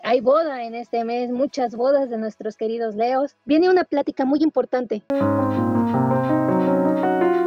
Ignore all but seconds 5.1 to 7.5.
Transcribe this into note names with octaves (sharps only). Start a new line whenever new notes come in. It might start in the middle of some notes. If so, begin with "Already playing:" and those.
Already playing: C#4
G#2
C4
A#2
A#3
C3
C4
D#4
F#3
C#4
D#4
F#4
F4